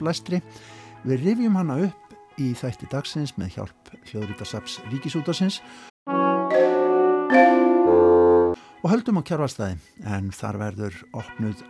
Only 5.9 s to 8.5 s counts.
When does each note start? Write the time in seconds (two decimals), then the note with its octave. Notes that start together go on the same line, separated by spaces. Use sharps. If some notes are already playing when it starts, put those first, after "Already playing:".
6.07 E3 F#3 C#4
6.51 F2 F#3 D4 F#4 C5 D#5
7.30 C4 E4 F4 C5 F5
7.86 F2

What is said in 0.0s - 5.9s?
blæstri. Við rifjum hana upp í þætti dagsins með hjálp hljóðrítasaps ríkisútasins